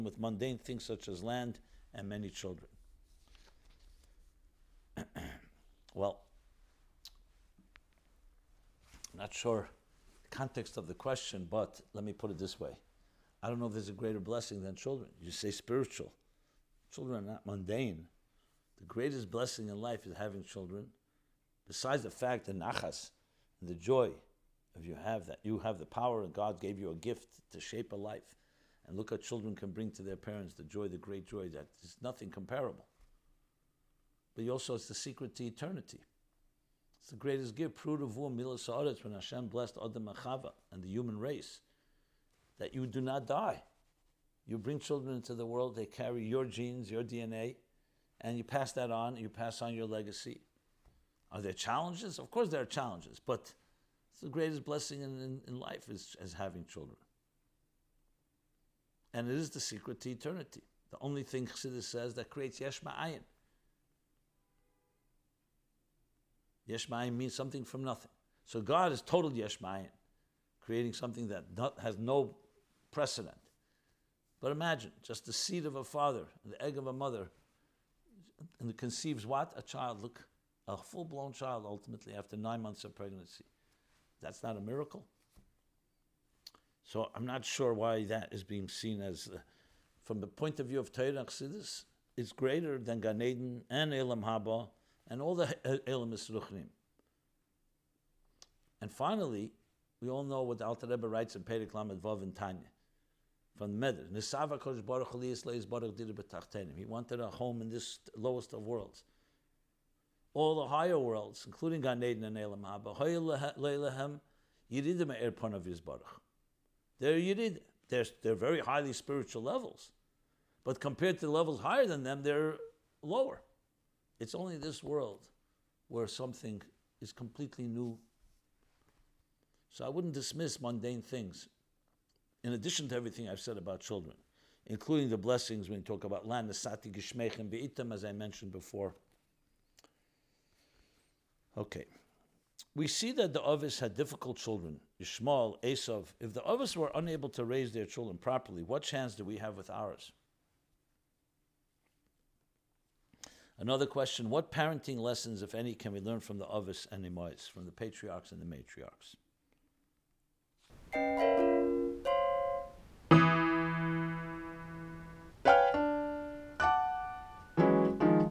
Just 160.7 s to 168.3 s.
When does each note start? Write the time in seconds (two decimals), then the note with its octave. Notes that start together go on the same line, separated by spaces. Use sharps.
160.93 C#4 B4 D#5 G5 C7
161.17 A#4 C#5 E5 F5 B5
161.38 C#4 F4 A#4
162.05 C5 C#5 F5 C6
163.11 E3 D#6
165.45 B4 C#5 F5 G5 G#5 F6
165.74 D4
166.60 F#5 A5 D6 F#6
167.57 E3 F#3 G#3 C#4 E4
168.00 D#3 F3 G#3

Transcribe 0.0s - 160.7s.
with mundane things such as land and many children. well, not sure the context of the question, but let me put it this way. I don't know if there's a greater blessing than children. You say spiritual. Children are not mundane. The greatest blessing in life is having children. Besides the fact that nachas and the joy of you have that, you have the power and God gave you a gift to shape a life and look what children can bring to their parents the joy, the great joy that is nothing comparable. but also it's the secret to eternity. It's the greatest gift. Prudavu milas when Hashem blessed Adam and and the human race, that you do not die. You bring children into the world; they carry your genes, your DNA, and you pass that on. You pass on your legacy. Are there challenges? Of course, there are challenges, but it's the greatest blessing in, in, in life is, is having children. And it is the secret to eternity. The only thing Chassidus says that creates yesh ma'ayin. Yesh ma'ayin means something from nothing. So God is total yesh ma'ayin, creating something that not, has no precedent. But imagine just the seed of a father, the egg of a mother, and it conceives what? A child. Look, a full blown child ultimately after nine months of pregnancy. That's not a miracle. So I'm not sure why that is being seen as, uh, from the point of view of Torah Chassidus, it's greater than Gan Eden and Elam Haba and all the Elam Yisruchnim. And finally, we all know what the Alter Rebbe writes in Perek Lamed Vav and Tanya from the Medr. Nisava Kodesh Baruch Baruch Dira He wanted a home in this lowest of worlds. All the higher worlds, including Gan Eden and Elam Haba, Leilahem Yiridim Er Panav Baruch. They're Yirid. They're, they're very highly spiritual levels. But compared to levels higher than them, they're lower. It's only this world where something is completely new. So I wouldn't dismiss mundane things. In addition to everything I've said about children, including the blessings when you talk about land, the sati gishmechem be'itam, as I mentioned before. Okay. We see that the Ovis had difficult children, Ishmael, Esav. If the Ovis were unable to raise their children properly, what chance do we have with ours? Another question What parenting lessons, if any, can we learn from the Ovis and Emois, from the patriarchs and the matriarchs?